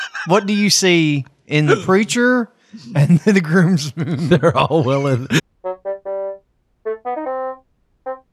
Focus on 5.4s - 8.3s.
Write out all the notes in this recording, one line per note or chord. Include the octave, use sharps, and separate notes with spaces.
F#3
G3
G3
A3
B3
D#4
C4
C4